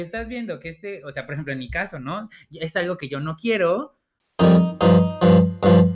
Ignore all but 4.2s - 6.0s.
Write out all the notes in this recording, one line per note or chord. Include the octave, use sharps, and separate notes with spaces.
F2 D#3 G3 D#4
G2 F3 D#4
G2 F3
G2 F3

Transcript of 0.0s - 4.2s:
estás viendo que este, o sea, por ejemplo, en mi caso, ¿no? Es algo que yo no quiero,